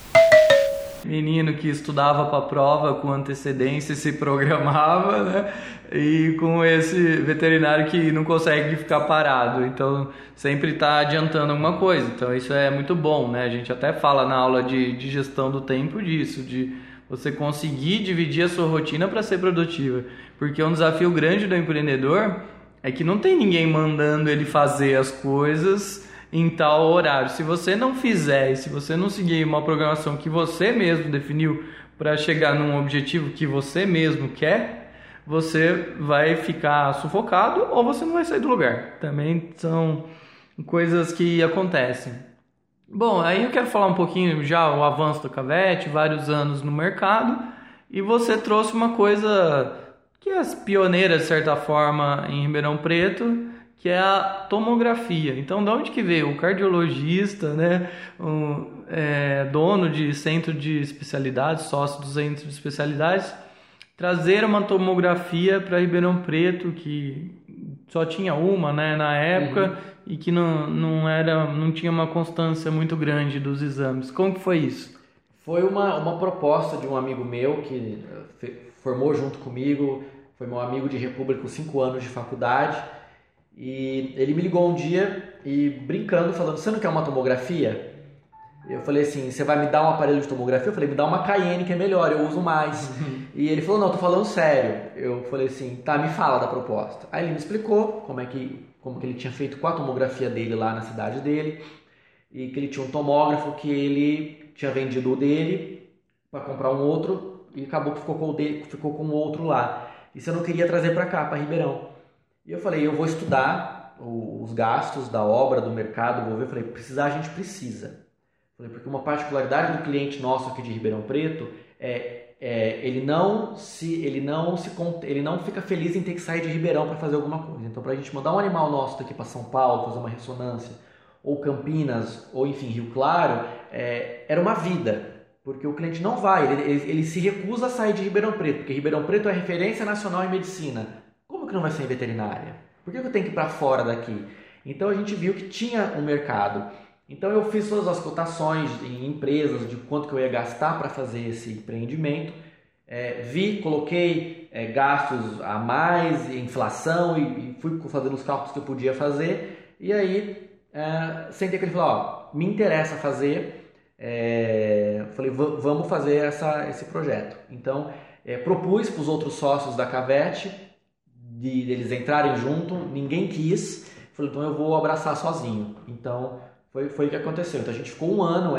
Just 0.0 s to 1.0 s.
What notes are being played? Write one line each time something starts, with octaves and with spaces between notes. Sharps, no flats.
E5
D#5
C#5